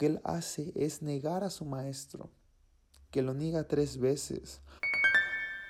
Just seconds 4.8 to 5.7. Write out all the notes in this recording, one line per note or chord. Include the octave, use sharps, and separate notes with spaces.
C#7
C#7
G6
A6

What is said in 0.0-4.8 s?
que él hace es negar a su maestro, que lo niega tres veces